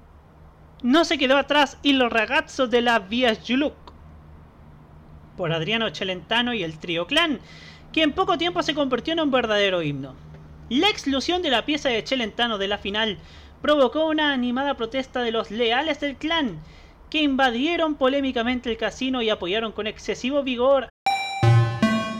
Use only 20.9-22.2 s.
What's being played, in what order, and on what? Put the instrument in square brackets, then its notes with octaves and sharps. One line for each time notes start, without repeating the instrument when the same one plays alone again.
[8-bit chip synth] G5
A#2
A3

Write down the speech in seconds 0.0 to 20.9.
No se quedó atrás y los ragazzo de la Via Giuluc por Adriano Celentano y el trío Clan, que en poco tiempo se convirtió en un verdadero himno. La exclusión de la pieza de Celentano de la final provocó una animada protesta de los leales del clan, que invadieron polémicamente el casino y apoyaron con excesivo vigor